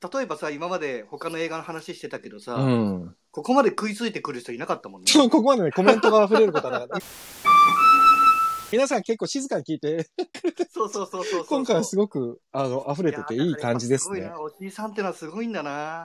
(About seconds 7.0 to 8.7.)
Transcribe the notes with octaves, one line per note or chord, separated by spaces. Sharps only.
D6
E6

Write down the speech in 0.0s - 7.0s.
例えばさ、今まで他の映画の話してたけどさ、な。うん。ここまで食いついてくる人いなかったもんね。そう、ここまでね、コメントが溢れることはなかった。